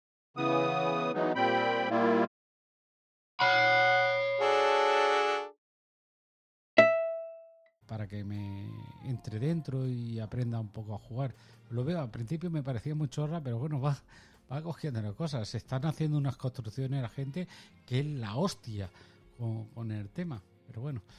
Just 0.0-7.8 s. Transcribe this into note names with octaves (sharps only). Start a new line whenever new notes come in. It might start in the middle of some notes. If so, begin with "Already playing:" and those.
C#3 E3 B3 D#6
E3 F#3 G#3 B3 D#4
A#2 G3 C4 G5 B5
A#2 G3 A#3 E4 F4
C#5 F#5 B5
D4 F#4 G#4 A4
E5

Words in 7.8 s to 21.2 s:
para que me entre dentro y aprenda un poco a jugar. Lo veo, al principio me parecía muy chorra, pero bueno, va, va cogiendo cosas. Se están haciendo unas construcciones la gente que es la hostia con, el tema. Pero bueno,